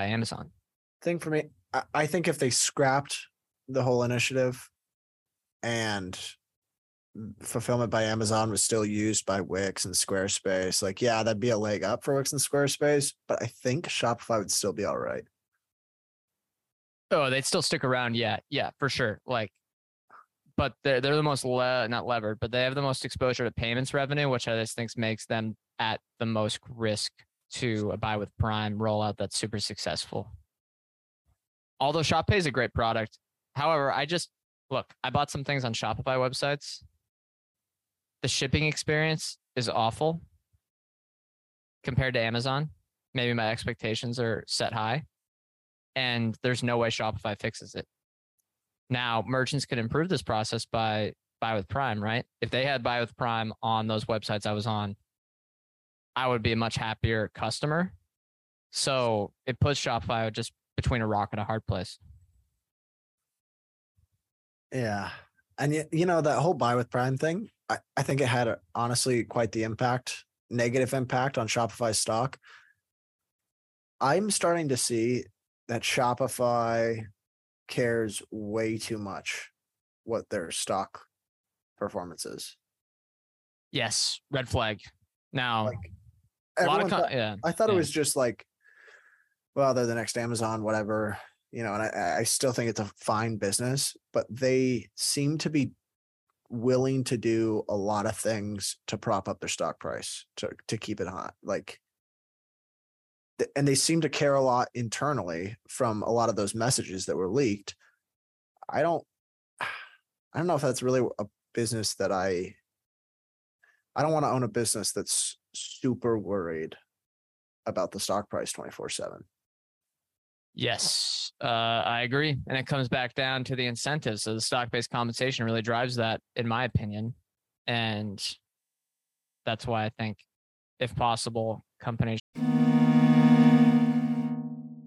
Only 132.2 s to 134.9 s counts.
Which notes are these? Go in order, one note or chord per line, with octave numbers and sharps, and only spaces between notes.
D#3 A#3 B3